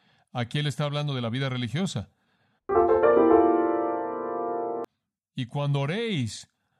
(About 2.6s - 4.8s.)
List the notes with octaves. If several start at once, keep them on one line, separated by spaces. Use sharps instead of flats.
G4
F4 A4
A4 C5
A#4 D5
E4 G4
F4 A4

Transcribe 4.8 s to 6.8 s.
Y cuando oréis,